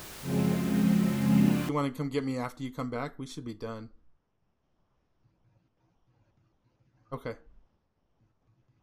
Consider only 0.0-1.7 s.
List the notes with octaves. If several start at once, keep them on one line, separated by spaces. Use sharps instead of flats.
F#2 C#3 F3 G#3 C4
F#3 A#3 D4 F4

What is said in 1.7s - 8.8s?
you want to come get me after you come back? We should be done. Okay.